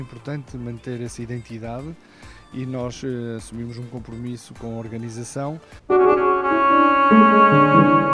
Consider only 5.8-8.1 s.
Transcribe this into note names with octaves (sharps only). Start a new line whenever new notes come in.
D4 F#4
C#4
G#4
D4 F#4
C#4
C#4
E4
D4
A3
A3
G#3
D3
E3
D3